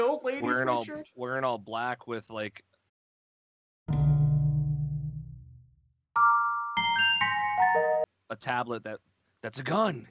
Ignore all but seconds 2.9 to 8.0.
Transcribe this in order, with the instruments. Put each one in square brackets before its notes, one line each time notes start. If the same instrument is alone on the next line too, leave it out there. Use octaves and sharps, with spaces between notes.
[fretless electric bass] D#1 B1 [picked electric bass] D3 D#3
[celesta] A#5 D6 F6
A#5 C7 G7
G6 F7
G#5 C6 A#6 B6 C#7
F#5 A#5 A6
A#4 D#5